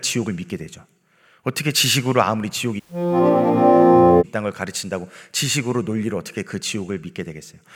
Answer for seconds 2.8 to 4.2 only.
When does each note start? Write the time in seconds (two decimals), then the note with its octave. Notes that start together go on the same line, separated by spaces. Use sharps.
2.92 F3
3.12 A#2 C4 F4
3.21 D4 G4
3.32 F3 C4
3.42 A#3 D4
3.52 A#2 C4 F4
3.73 F3
3.93 F2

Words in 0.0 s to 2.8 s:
지옥을 믿게 되죠. 어떻게 지식으로 아무리 지옥이